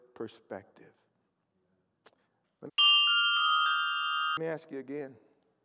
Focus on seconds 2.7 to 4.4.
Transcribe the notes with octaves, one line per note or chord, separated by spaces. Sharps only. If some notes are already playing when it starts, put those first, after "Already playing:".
D6 F7 G7
F6
D#6
G6